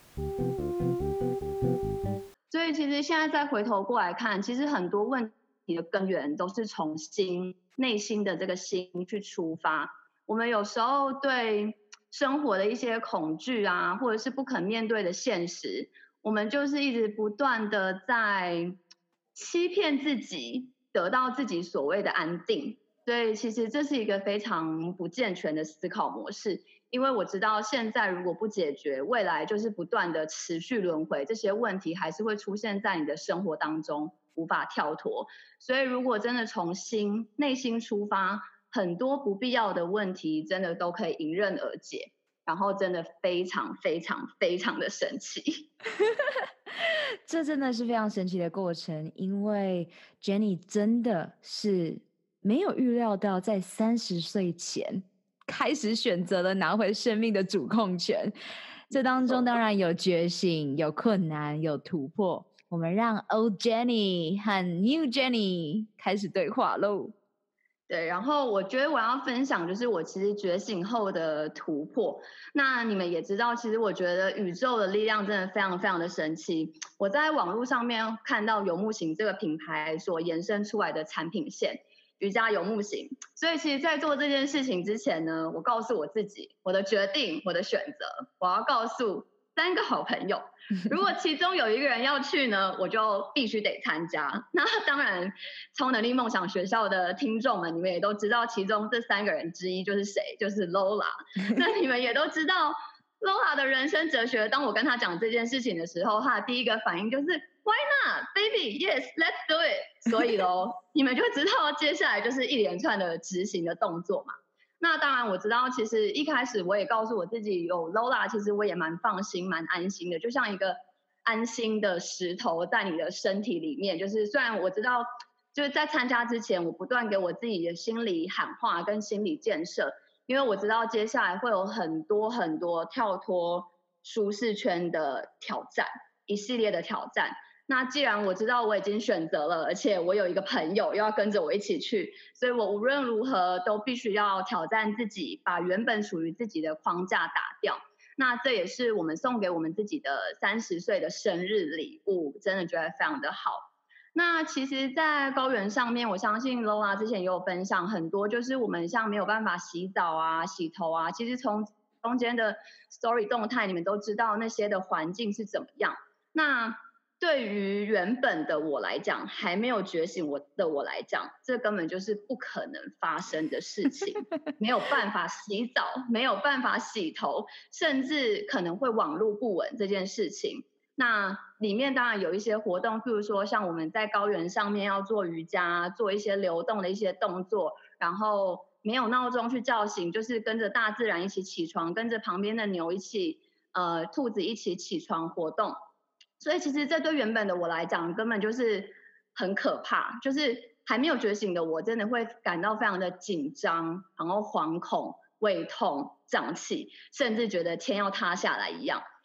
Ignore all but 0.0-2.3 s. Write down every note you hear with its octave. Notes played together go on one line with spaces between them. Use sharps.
D2 G4
C3 F3 B3
D2 F4
C3 F3 B3
D2 G4
C3 F3 B3
D2 G4
C3 F3 B3
G#1
G#2 G3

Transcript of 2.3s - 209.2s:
所以其实现在再回头过来看，其实很多问题的根源都是从心，内心的这个心去出发。我们有时候对生活的一些恐惧啊，或者是不肯面对的现实，我们就是一直不断的在。欺骗自己，得到自己所谓的安定，所以其实这是一个非常不健全的思考模式。因为我知道现在如果不解决，未来就是不断的持续轮回，这些问题还是会出现在你的生活当中，无法跳脱。所以如果真的从心内心出发，很多不必要的问题真的都可以迎刃而解。然后真的非常非常非常的神奇，这真的是非常神奇的过程，因为 Jenny 真的是 没有预料到，在三十岁前开始选择了拿回生命的主控权。这当中当然有觉醒、有困难、有突破。我们让 Old Jenny 和 New Jenny 开始对话喽。对，然后我觉得我要分享就是我其实觉醒后的突破。那你们也知道，其实我觉得宇宙的力量真的非常非常的神奇。我在网络上面看到游牧行这个品牌所延伸出来的产品线，瑜伽游牧行。所以其实，在做这件事情之前呢，我告诉我自己，我的决定，我的选择，我要告诉。三个好朋友，如果其中有一个人要去呢，我就必须得参加。那当然，超能力梦想学校的听众们，你们也都知道，其中这三个人之一就是谁，就是 Lola。那你们也都知道 Lola 的人生哲学。当我跟他讲这件事情的时候，他的第一个反应就是 Why not, baby? Yes, let's do it。所以喽， 你们就知道接下来就是一连串的执行的动作嘛。那当然，我知道，其实一开始我也告诉我自己有 Lola，其实我也蛮放心、蛮安心的，就像一个 安心的石头在你的身体里面。就是虽然我知道，就是在参加之前，我不断给我自己的心理喊话跟心理建设，因为我知道接下来会有很多很多跳脱舒适圈的挑战，一系列的挑战。那既然我知道我已经选择了，而且我有一个朋友又要跟着我一起去，所以我无论如何都必须要挑战自己，把原本属于自己的框架打掉。那这也是我们送给我们自己的三十岁的生日礼物，真的觉得非常的好。那其实，在高原上面，我相信 Lola 之前也有分享很多，就是我们像没有办法洗澡啊、洗头啊，其实从 中间的 story 动态，你们都知道那些的环境是怎么样。那对于原本的我来讲，还没有觉醒我的我来讲，这根本就是不可能发生的事情。没有办法洗澡，没有办法洗头，甚至可能会网路不稳这件事情。那里面当然有一些活动，譬如说像我们在高原上面要做瑜伽，做一些流动的一些动作，然后没有闹钟去叫醒，就是跟着大自然一起起床，跟着旁边的牛一起，呃，兔子一起起床活动。所以其实这对原本的我来讲，根本就是很可怕，就是还没有觉醒的我，真的会感到非常的紧张，然后惶恐、胃痛、胀气，甚至觉得天要塌下来一样。